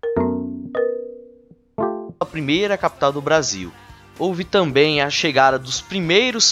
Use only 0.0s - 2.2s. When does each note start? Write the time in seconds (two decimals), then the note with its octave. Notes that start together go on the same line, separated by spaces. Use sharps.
0.03 A#4
0.17 F#2 A3 B3 C#4 A#4
0.75 A#4 B4 D#5
1.78 A3 F4 G4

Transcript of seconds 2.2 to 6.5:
a primeira capital do Brasil houve também a chegada dos primeiros